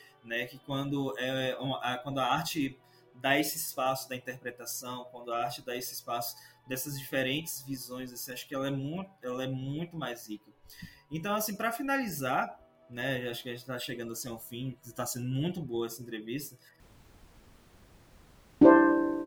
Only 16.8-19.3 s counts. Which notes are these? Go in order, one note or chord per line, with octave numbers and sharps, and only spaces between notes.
D4 E4 G4 C5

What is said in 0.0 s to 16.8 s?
né? Que quando é uma, quando a arte dá esse espaço da interpretação quando a arte dá esse espaço dessas diferentes visões assim, acho que ela é muito ela é muito mais rica. Então assim para finalizar né acho que a gente está chegando assim ao fim está sendo muito boa essa entrevista